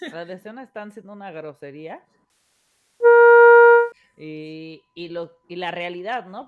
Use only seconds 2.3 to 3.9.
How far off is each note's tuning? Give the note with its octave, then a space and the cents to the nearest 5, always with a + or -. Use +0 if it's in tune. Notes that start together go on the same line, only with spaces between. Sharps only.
A#4 +20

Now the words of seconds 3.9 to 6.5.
y, y, lo, y la realidad, ¿no?